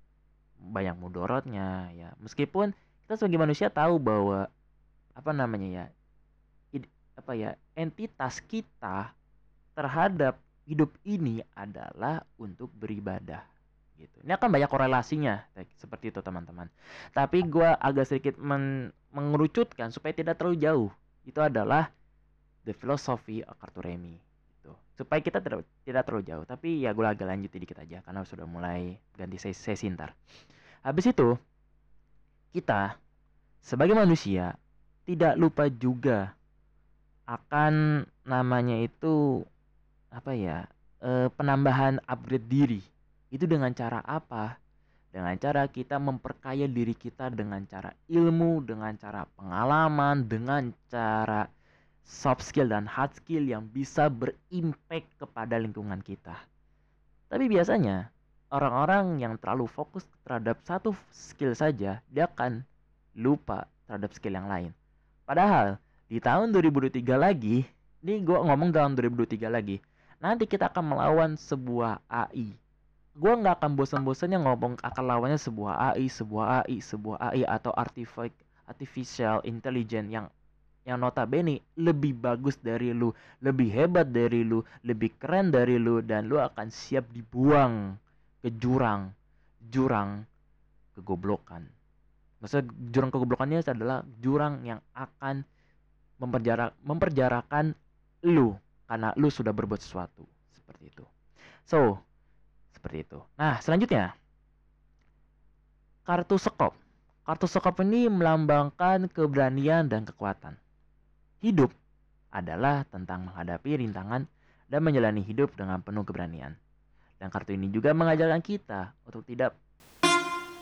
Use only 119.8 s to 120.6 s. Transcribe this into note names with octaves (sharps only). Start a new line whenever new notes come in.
F4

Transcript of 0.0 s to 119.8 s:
banyak mudorotnya ya. Meskipun kita sebagai manusia tahu bahwa apa namanya ya id, apa ya entitas kita terhadap hidup ini adalah untuk beribadah gitu. Ini akan banyak korelasinya seperti itu teman-teman. Tapi gue agak sedikit men mengerucutkan supaya tidak terlalu jauh. Itu adalah the philosophy of Karturemi gitu. Supaya kita tidak tidak terlalu jauh. Tapi ya gue agak lanjut dikit aja karena sudah mulai ganti sesi, sesi ntar. Habis itu kita sebagai manusia tidak lupa juga akan namanya itu apa ya e, penambahan upgrade diri. Itu dengan cara apa? Dengan cara kita memperkaya diri kita dengan cara ilmu dengan cara pengalaman dengan cara soft skill dan hard skill yang bisa berimpact kepada lingkungan kita. Tapi biasanya orang-orang yang terlalu fokus terhadap satu skill saja, dia akan lupa terhadap skill yang lain. Padahal di tahun 2023 lagi, ini gue ngomong tahun 2023 lagi, nanti kita akan melawan sebuah AI. Gue nggak akan bosan-bosannya ngomong akan lawannya sebuah AI, sebuah AI, sebuah AI atau artificial intelligence yang yang notabene lebih bagus dari lu, lebih hebat dari lu, lebih keren dari lu dan lu akan siap dibuang ke jurang jurang kegoblokan. Maksudnya jurang kegoblokannya adalah jurang yang akan memperjarak memperjarakan lu karena lu sudah berbuat sesuatu seperti itu. So, seperti itu. Nah, selanjutnya kartu sekop. Kartu sekop ini melambangkan keberanian dan kekuatan. Hidup adalah tentang menghadapi rintangan dan menjalani hidup dengan penuh keberanian. Dan kartu ini juga mengajarkan kita untuk tidak